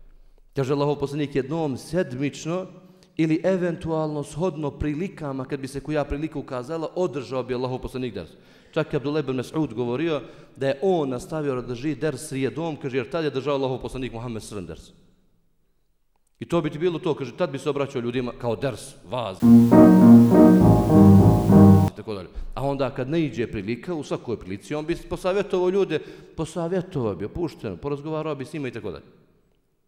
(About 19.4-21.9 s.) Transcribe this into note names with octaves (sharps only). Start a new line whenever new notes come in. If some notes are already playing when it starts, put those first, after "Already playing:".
A#2
F#3 A#3 D#4
A#2
F#3 A#3 D#4
A1
G2 D#3
A1
G2 D#3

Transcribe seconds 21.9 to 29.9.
i tako dalje. A onda kad ne iđe prilika, u svakoj prilici, on bi posavjetovao ljude, posavjetovao bi, opušteno, porazgovarao bi s njima i tako dalje.